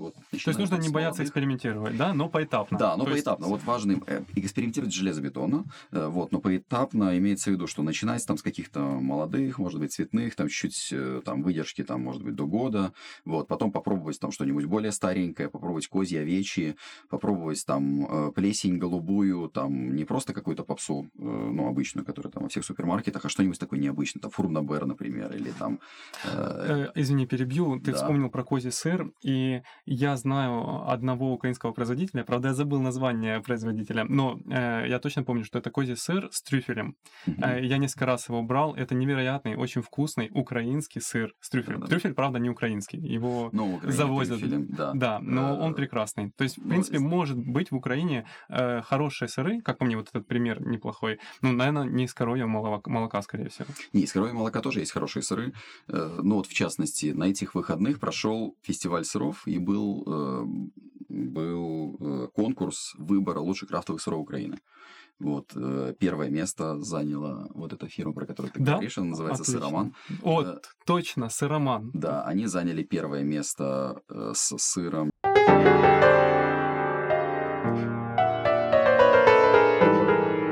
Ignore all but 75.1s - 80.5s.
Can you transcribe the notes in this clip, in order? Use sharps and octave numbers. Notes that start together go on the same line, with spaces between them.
G4
G#4
F2 D3 G3 G4 A4
F#4 G#4
G4 A4
C5 D5
D#5 F5
A#2 G3
E5 F#5
D5 E5
C#5 D#5
C5 D5
B4 C#5
A#4 C5
A4 B4
B4
G#4 A#4
G#2 E3 G3 A4 B4
B4
G#4 A#4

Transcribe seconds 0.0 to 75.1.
вот То есть нужно не бояться экспериментировать, да, но поэтапно. Да, но То поэтапно. Есть... Вот важный экспериментировать с железобетона, вот, но поэтапно имеется в виду, что начинать там с каких-то молодых, может быть, цветных, там чуть-чуть там выдержки, там, может быть, до года, вот, потом попробовать там что-нибудь более старенькое, попробовать козьи, овечьи, попробовать там плесень голубую, там не просто какую-то попсу, колбасу, э, ну, обычную, которая там во всех супермаркетах, а что-нибудь такое необычное, там фурнабер, например, или там... Э... Э, извини, перебью, ты да. вспомнил про козий сыр, и я знаю одного украинского производителя, правда, я забыл название производителя, но э, я точно помню, что это козий сыр с трюфелем. Угу. Э, я несколько раз его брал, это невероятный, очень вкусный украинский сыр с трюфелем. Да, да. Трюфель, правда, не украинский, его ну, завозят. Трюфелем, да. да, но он прекрасный. То есть, в принципе, ну, может быть в Украине э, хорошие сыры, как по мне вот этот пример не неплохой. Ну, наверное, не из коровьего молока, молока, скорее всего. Не, из коровьего молока тоже есть хорошие сыры. Э, ну, вот, в частности, на этих выходных прошел фестиваль сыров и был, э, был э, конкурс выбора лучших крафтовых сыров Украины. Вот, э, первое место заняла вот эта фирма, про которую ты да? говоришь, она называется Отлично. Сыроман. Вот, э, точно, Сыроман. Да, они заняли первое место э, с сыром